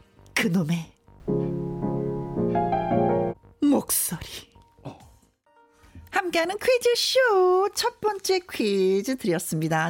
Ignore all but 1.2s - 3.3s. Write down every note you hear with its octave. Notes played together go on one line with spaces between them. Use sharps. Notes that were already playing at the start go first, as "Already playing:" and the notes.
C#3 F3 G#3
C#3 F3 G#3
A#2 F3 G#3
F5 G#5
E5 G5
A#2 F3 G#3 C#5 F5
A#4 C#5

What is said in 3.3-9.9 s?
목소리. 함께하는 퀴즈쇼 첫 번째 퀴즈 드렸습니다.